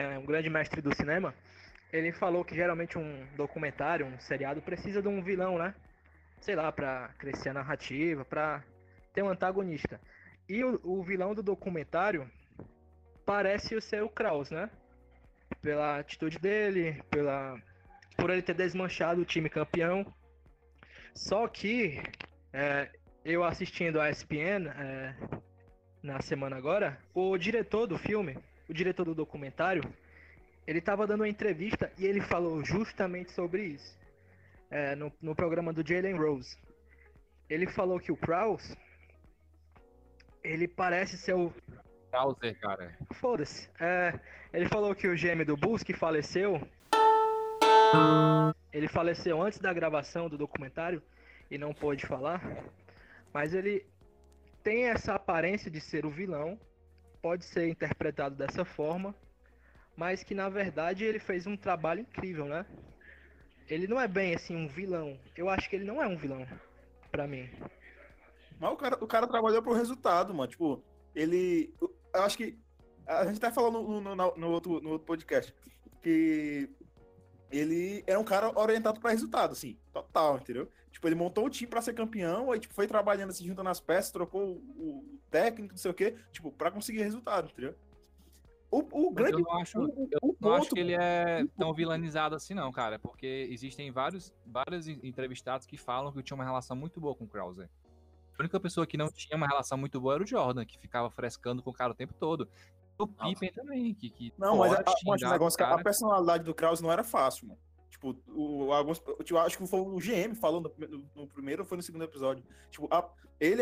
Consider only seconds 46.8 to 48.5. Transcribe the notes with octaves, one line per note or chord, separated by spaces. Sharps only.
A4
A3 A4
D#3 E6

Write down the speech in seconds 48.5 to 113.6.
ele faleceu antes da gravação do documentário e não pôde falar. Mas ele tem essa aparência de ser o vilão, pode ser interpretado dessa forma, mas que na verdade ele fez um trabalho incrível, né? Ele não é bem assim um vilão. Eu acho que ele não é um vilão, pra mim. Mas o cara, o cara trabalhou pro resultado, mano. Tipo, ele. Eu acho que. A gente tá falando no, no- no outro, no outro podcast. Que ele era um cara orientado pra resultado, assim, total, entendeu? Tipo, ele montou o time pra ser campeão, aí tipo, foi trabalhando assim, juntando as peças, trocou o, o técnico, não sei o quê, tipo, pra conseguir resultado, entendeu? O, o grande. eu não acho, o- eu acho que ele é tão vilanizado assim, não, cara. Porque existem vários, vários en- entrevistados que falam que tinha uma relação muito boa com o Krauser. A única pessoa que não tinha uma relação muito boa era o Jordan, que ficava frescando com o cara o tempo todo. O Pippen também, que, que Não, mas, a, mas esse negócio, o cara. a personalidade do Kraus não era fácil, mano. Tipo, o, alguns, eu acho que foi o GM falando no, no- no primeiro ou foi no segundo episódio. Tipo, a- ele